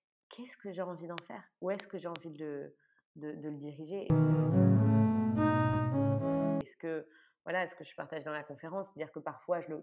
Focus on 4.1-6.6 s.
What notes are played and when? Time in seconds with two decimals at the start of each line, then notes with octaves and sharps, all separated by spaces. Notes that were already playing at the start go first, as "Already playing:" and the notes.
Already playing: B2 D#3 E3
4.51 A2 C#3 F#3
4.80 A3
5.08 G#2 B2
5.37 D#4
5.92 A2 C#3 C#4
6.21 E3 G#3 C#4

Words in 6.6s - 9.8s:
Est-ce que voilà, ce que je partage dans la conférence, c'est-à-dire que parfois je